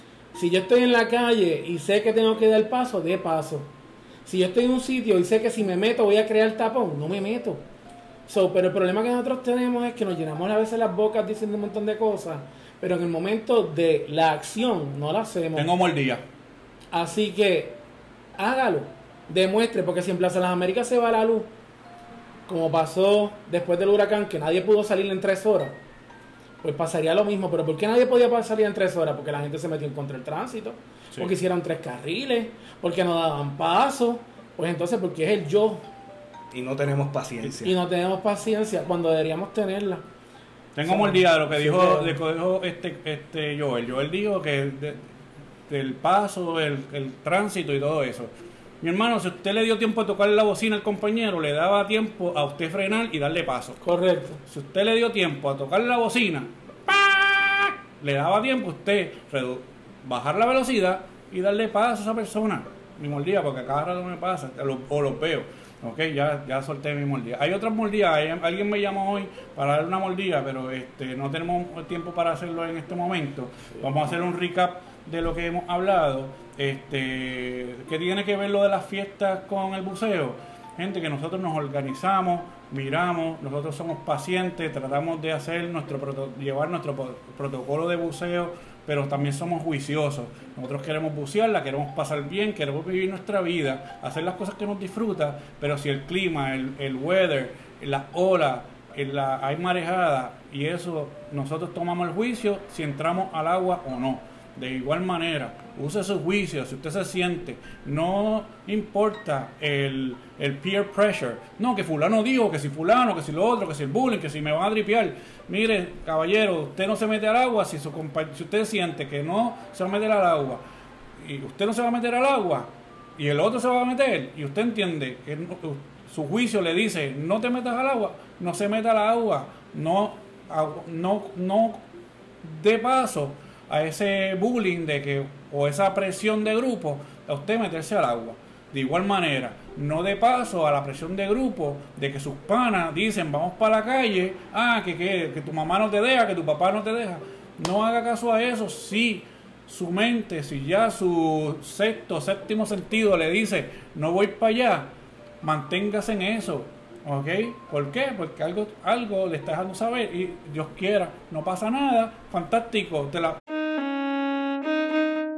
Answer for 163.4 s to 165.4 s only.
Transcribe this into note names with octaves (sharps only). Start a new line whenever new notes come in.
D#4
C#4
D#4
D#4